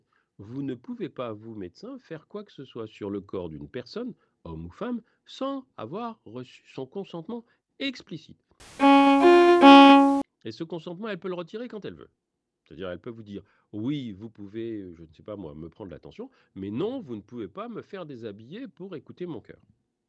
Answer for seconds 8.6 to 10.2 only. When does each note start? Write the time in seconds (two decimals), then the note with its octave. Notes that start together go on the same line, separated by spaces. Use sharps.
8.81 C#4
9.22 F4
9.62 C#4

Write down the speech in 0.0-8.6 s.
Vous ne pouvez pas, vous médecin, faire quoi que ce soit sur le corps d'une personne, homme ou femme, sans avoir reçu son consentement explicite.